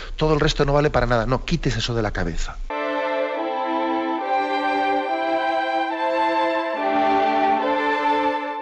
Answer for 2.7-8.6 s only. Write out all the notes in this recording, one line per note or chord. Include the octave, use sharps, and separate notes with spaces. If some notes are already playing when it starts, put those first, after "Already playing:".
Already playing: D4 A4 C5 E5
C4 E4 A4
D4 G4 C5 G5
E4 C5 G5
E4 C5 A5
A3 D4 G4
D4 A4 C5 A5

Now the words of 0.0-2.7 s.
todo el resto no vale para nada. No, quites eso de la cabeza.